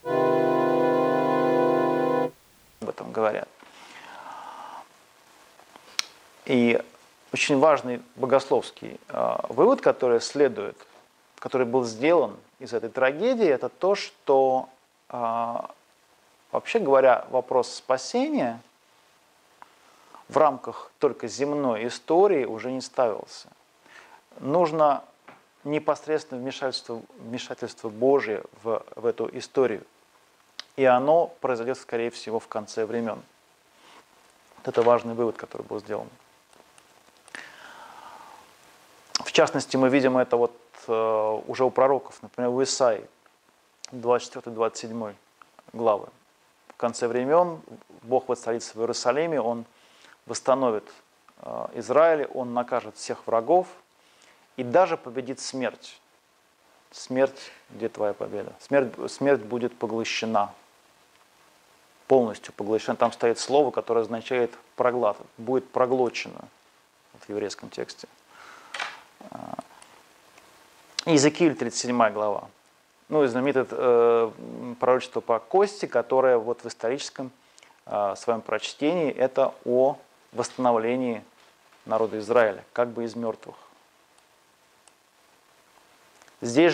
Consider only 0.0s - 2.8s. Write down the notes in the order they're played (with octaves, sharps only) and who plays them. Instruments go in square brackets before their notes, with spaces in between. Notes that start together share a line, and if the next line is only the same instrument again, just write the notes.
[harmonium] C3 D#3 F4 B4